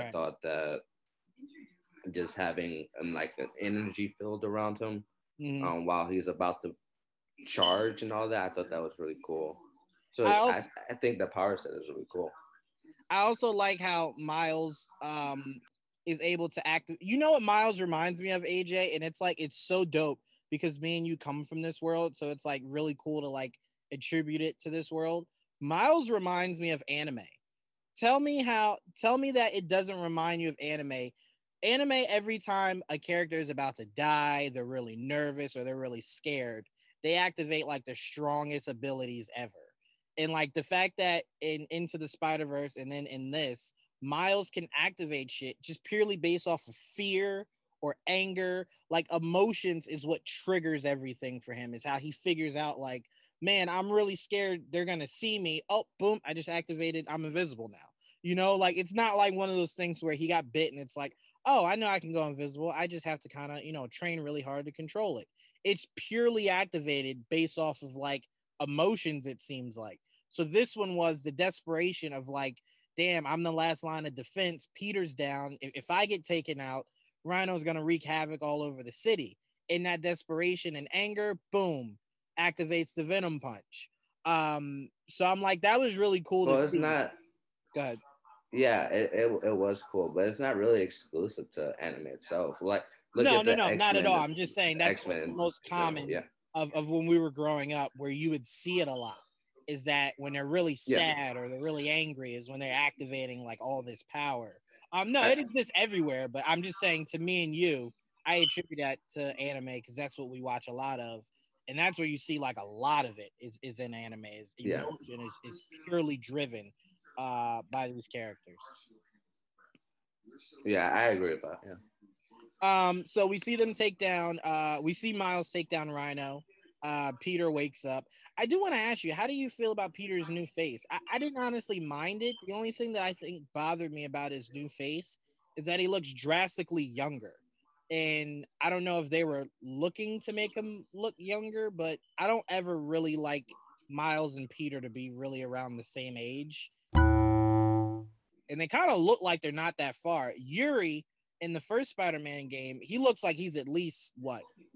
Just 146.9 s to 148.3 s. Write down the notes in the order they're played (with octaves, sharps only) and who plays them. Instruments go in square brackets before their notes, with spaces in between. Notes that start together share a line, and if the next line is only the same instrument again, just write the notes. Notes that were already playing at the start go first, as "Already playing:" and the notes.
[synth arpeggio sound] D#2 B5 F#6 [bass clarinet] A2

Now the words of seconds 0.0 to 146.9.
I thought that just having um, like an energy field around him mm-hmm. um, while he's about to charge and all that, I thought that was really cool. So I, also, I, I think the power set is really cool. I also like how Miles um, is able to act. You know what Miles reminds me of, AJ? And it's like, it's so dope because me and you come from this world. So it's like really cool to like attribute it to this world. Miles reminds me of anime. Tell me how, tell me that it doesn't remind you of anime. Anime, every time a character is about to die, they're really nervous or they're really scared, they activate like the strongest abilities ever. And like the fact that in Into the Spider Verse and then in this, Miles can activate shit just purely based off of fear or anger. Like emotions is what triggers everything for him, is how he figures out, like, man, I'm really scared they're gonna see me. Oh, boom, I just activated, I'm invisible now. You know, like it's not like one of those things where he got bit and it's like, oh, I know I can go invisible. I just have to kind of, you know, train really hard to control it. It's purely activated based off of like emotions, it seems like. So this one was the desperation of like, damn, I'm the last line of defense. Peter's down. If, if I get taken out, Rhino's gonna wreak havoc all over the city. In that desperation and anger, boom, activates the venom punch. Um, so I'm like, that was really cool. Well, it's see. not. Go ahead. Yeah, it, it, it was cool, but it's not really exclusive to anime itself. Like, no, no, no, X-Men, not at all. I'm just saying that's the most common yeah. of, of when we were growing up, where you would see it a lot. Is that when they're really sad yeah. or they're really angry, is when they're activating like all this power. Um, no, it exists everywhere, but I'm just saying to me and you, I attribute that to anime because that's what we watch a lot of and that's where you see like a lot of it is is in anime is emotion yeah. is, is purely driven uh by these characters. Yeah i agree with that. Yeah. Um so we see them take down uh we see miles take down rhino. Uh peter wakes up. I do want to ask you how do you feel about peter's new face? I, I didn't honestly mind it. The only thing that i think bothered me about his new face is that he looks drastically younger and I don't know if they were looking to make him look younger, but I don't ever really like Miles and Peter to be really around the same age.